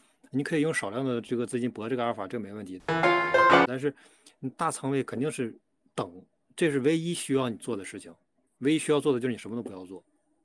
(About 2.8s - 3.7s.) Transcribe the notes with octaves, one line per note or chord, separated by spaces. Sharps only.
E3
F4 C#5 F5
C5 C6
C#3 F3 B4 D5 F#5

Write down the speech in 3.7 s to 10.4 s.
但是你大仓位肯定是等，这是唯一需要你做的事情，唯一需要做的就是你什么都不要做，